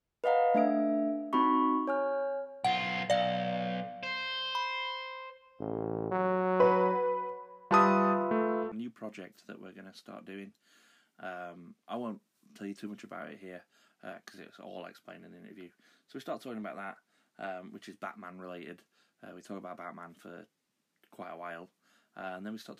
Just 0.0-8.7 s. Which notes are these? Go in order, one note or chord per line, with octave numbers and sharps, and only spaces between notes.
B4 D#5 F5 F#5 A#5
A3 D4 E5 D7
C4 D#4 F#4 B5 C#6
C#5 G#5 F6
B1 F4 F#5
B1 D5 F5
C5
B5
A1
F#3
B4
G3 F4 B4 E5 A5 D#6
A3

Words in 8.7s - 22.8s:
new project that we're going to start doing. Um, I won't tell you too much about it here because uh, it's all explained in the interview. So we start talking about that, um, which is Batman related. Uh, we talk about Batman for quite a while, uh, and then we start